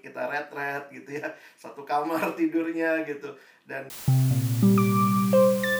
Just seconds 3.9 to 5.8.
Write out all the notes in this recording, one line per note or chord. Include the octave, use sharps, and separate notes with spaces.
C3
A#2
G3
D6
C5
A6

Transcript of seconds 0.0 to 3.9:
kita retret gitu ya. Satu kamar tidurnya gitu. Dan